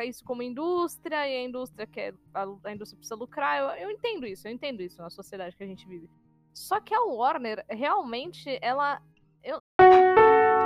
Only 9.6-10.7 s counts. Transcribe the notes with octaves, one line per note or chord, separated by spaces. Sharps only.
F#4
A4